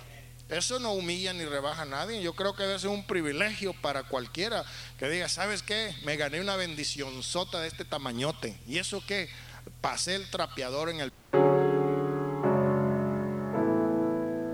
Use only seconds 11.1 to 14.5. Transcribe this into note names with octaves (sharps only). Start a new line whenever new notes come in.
D3 F#3 C#4 G#4
F#2 C#3 G#3 D4 F#4
A2 E3 B3 E4 A4